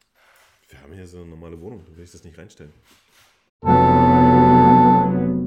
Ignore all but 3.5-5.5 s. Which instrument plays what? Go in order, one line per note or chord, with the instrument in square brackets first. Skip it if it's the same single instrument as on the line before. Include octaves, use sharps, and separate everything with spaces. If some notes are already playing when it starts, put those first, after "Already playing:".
[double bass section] F1 F#3 B3 [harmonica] A4